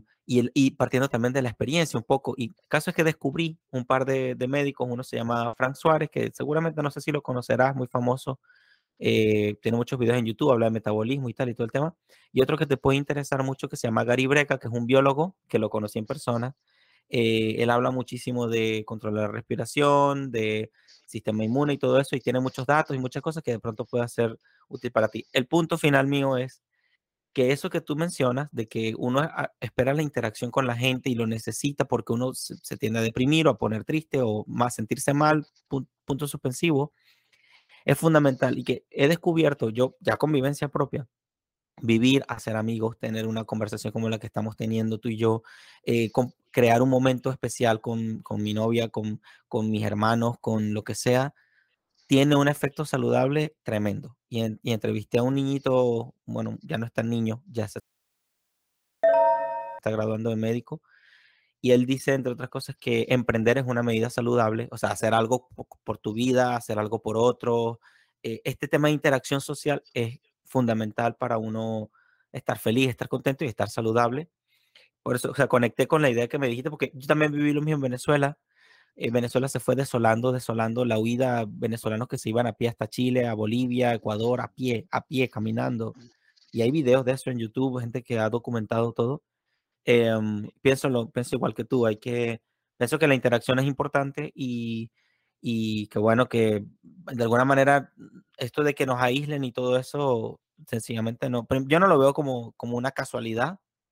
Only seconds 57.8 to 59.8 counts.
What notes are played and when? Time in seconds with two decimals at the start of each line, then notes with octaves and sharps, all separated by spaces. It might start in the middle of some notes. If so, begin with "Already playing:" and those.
59.03 E5
59.08 C#5
59.14 A#5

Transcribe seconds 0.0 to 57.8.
y, y, partiendo también de la experiencia un poco. Y el caso es que descubrí un par de, de, médicos, uno se llama Frank Suárez, que seguramente no sé si lo conocerás, muy famoso, eh, tiene muchos videos en YouTube, habla de metabolismo y tal y todo el tema. Y otro que te puede interesar mucho que se llama Gary Breca, que es un biólogo que lo conocí en persona. Eh, él habla muchísimo de controlar la respiración, de sistema inmune y todo eso, y tiene muchos datos y muchas cosas que de pronto puede ser útil para ti. El punto final mío es que eso que tú mencionas, de que uno espera la interacción con la gente y lo necesita porque uno se, se tiende a deprimir o a poner triste o más sentirse mal, punto suspensivo, es fundamental y que he descubierto yo ya con vivencia propia, vivir, hacer amigos, tener una conversación como la que estamos teniendo tú y yo, eh, crear un momento especial con, con mi novia, con, con, mis hermanos, con lo que sea, tiene un efecto saludable tremendo. Y, en, y, entrevisté a un niñito, bueno, ya no es tan niño, ya se